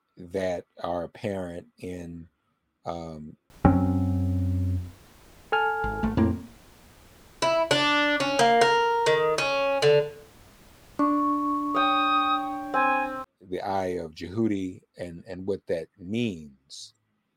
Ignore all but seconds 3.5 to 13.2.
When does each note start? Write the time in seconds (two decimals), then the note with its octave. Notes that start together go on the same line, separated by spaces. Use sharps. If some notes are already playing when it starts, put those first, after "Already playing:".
3.65 F#2 F#3 C4 C#4
5.52 A4 G#5 F6
5.84 G#1
6.03 G#1 A3
6.17 F2 A2 A#3 C4
7.42 E4
7.71 D4
8.20 C#4
8.39 A#3
8.61 A#4
9.06 D#3
9.38 C#4
9.82 D3
10.99 D4 C#6
11.74 C#5 G5 D#6
12.74 C4 G#5